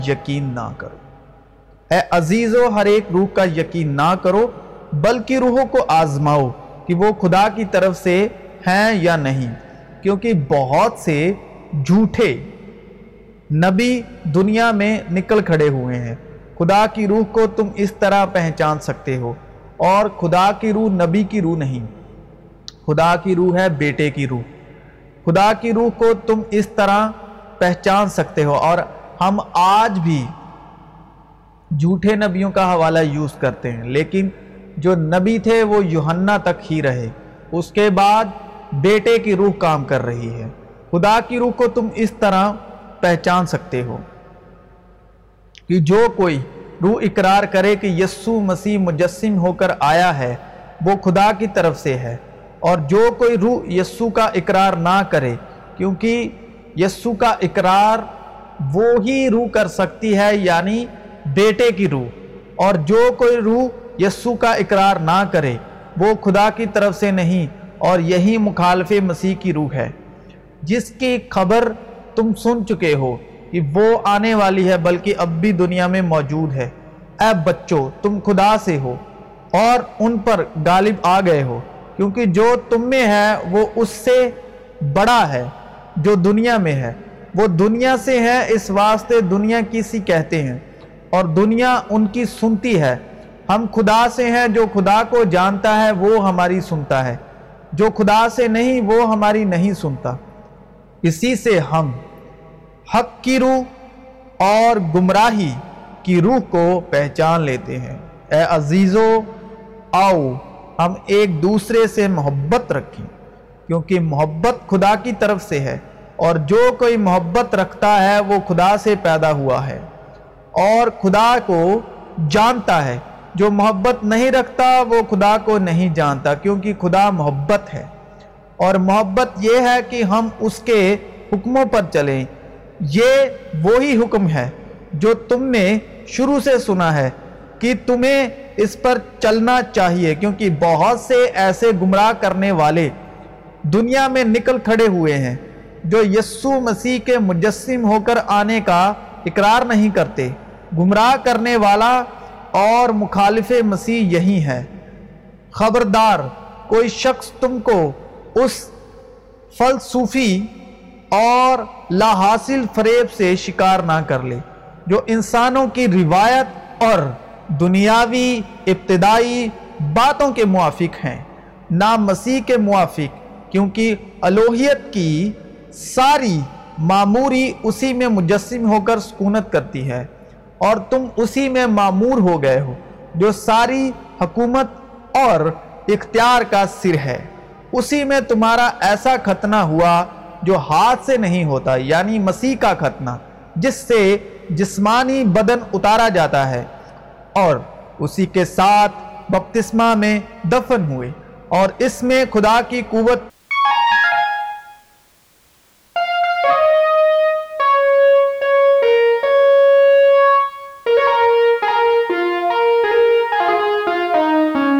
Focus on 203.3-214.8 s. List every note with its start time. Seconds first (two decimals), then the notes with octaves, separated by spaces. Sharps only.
203.51 C#6
203.65 G#5
203.71 A#5
203.87 A#5
203.92 G#5
204.04 F5
204.12 G#5
205.96 F5
206.23 F5
206.44 C#5
206.50 D#5
207.60 C#5
208.41 C#5
208.82 A#4
209.23 C#5
210.86 A#4
210.97 C#5
211.07 A#4
211.62 G#4
211.68 A#4
212.10 F4
212.50 A#4
212.84 G#4
212.91 A#4
213.32 G#4
213.40 F4
213.48 G#4
213.59 G#4
213.87 F4
214.14 D#4
214.55 C#4